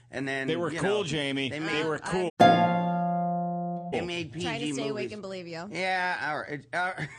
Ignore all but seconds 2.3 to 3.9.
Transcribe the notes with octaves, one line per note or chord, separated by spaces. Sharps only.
F3 C#5 F5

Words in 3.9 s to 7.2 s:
They made PG Trying to stay movies. awake and believe you. Yeah, all right.